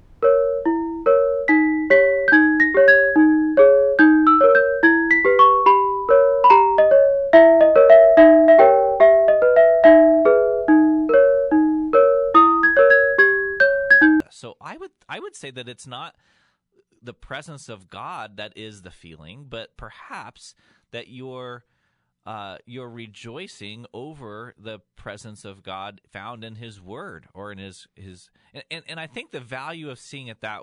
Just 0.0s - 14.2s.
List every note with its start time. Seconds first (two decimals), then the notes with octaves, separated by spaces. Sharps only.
0.23 A#4 C#5
0.66 E4
1.06 A#4 C#5
1.48 D#4 B6
1.90 G4 C#5 B6
2.28 G6
2.32 D#4 G#6
2.60 A#6
2.74 G4 C#5
2.88 G#6
3.16 D#4
3.57 G#4 C#5
3.99 D#4 G6
4.27 E6
4.41 A#4 C#5
4.55 G6
4.83 E4 G#6
5.11 B6
5.25 G4 B4
5.39 C#6
5.66 G4 B5
6.09 A#4 C#5
6.44 B5
6.50 G4 A#5
6.78 D#5
6.91 C#5
7.33 E4 E5
7.61 D#5
7.76 A#4 C#5
7.90 E5
8.17 D#4 E5
8.48 E5
8.58 G4 A#4 C#5 G5
9.00 G4 E5
9.28 D#5
9.42 B4
9.56 E5
9.84 D#4 E5
10.25 G#4 B4
10.68 D#4
11.09 A#4 C#5
11.51 D#4
11.93 A#4 C#5
12.34 E4 D#6
12.63 G#6
12.77 A#4 C#5
12.90 G#6
13.18 G4 G#6
13.60 C#5 G6
13.90 G#6
14.01 D#4 G6